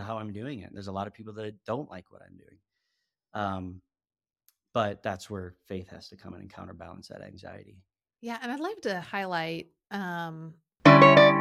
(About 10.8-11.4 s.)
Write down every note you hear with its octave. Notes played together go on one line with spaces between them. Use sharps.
D3 G3 C#4 E4 D5
C#5
D5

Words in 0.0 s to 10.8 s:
to how I'm doing it. There's a lot of people that don't like what I'm doing. Um, but that's where faith has to come in and counterbalance that anxiety. Yeah. And I'd like to highlight um,